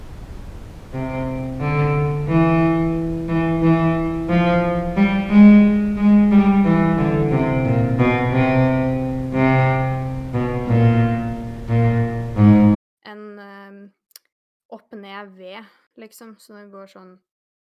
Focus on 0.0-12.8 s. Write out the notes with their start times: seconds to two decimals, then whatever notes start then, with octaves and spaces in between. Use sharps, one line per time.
0.93 C3
1.60 D3
2.28 E3
3.28 E3
3.62 E3
4.29 F3
4.96 G3
5.29 G#3
5.97 G#3
6.31 G3
6.65 E3
6.98 D3
7.31 C3
7.65 A#2
7.99 B2
8.32 C3
9.33 C3
10.33 B2
10.67 A#2
11.68 A#2
12.36 G#2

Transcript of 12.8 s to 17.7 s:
en, um, opp-ned-ved, liksom, så den går sånn